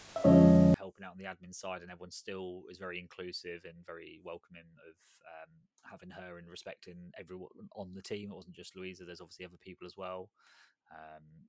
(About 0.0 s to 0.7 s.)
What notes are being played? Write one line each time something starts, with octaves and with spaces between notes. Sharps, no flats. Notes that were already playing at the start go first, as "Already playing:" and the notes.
E5
F2 D3 F3 G#3 C#4 C#5 D#5